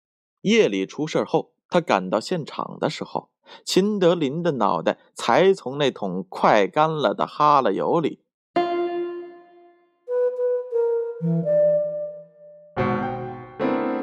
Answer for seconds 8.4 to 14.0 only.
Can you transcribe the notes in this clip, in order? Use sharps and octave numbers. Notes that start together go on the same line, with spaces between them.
F4
B4
B4
A#4
E3
D5
G#1 B2 C5
G5
A3 B3 C4 D4 E4 A#4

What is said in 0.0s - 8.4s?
夜里出事后，他赶到现场的时候。秦德林的脑袋才从那桶快干了的哈喇油里